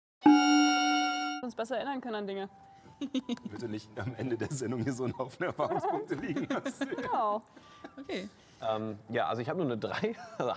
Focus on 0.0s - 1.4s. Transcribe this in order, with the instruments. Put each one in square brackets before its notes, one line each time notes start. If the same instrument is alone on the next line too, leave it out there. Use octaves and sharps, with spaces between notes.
[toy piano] D4 [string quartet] F#5 F6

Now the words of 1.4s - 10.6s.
wir uns besser erinnern können an Dinge. Bitte nicht am Ende der Sendung hier so einen Haufen Erfahrungspunkte liegen lassen. Genau. Okay. Ähm, ja, also ich habe nur eine 3. Also